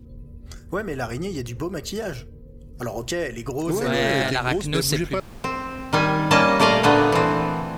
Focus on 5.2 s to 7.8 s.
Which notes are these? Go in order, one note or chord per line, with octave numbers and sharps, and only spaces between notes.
C4
D#3 G3 G#5
G3 A#3 C#4 D#5 A5
A#2 A3 D5 D#5 F5
A#2 D3 A3 B3
E3 C4